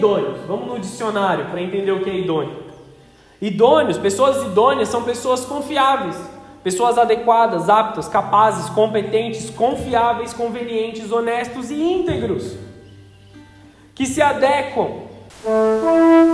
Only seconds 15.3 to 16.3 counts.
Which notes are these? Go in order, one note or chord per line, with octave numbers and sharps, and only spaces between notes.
A3
E4